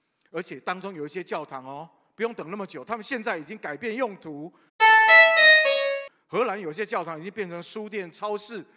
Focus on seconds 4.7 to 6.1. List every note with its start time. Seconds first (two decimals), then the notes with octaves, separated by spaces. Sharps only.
4.80 A4
5.09 E5
5.37 D#5
5.65 C#5